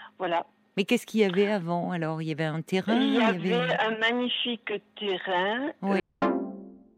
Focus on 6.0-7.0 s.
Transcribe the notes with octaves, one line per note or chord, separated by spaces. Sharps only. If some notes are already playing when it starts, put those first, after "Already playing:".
G3 A3 C4 C#4 E4 F4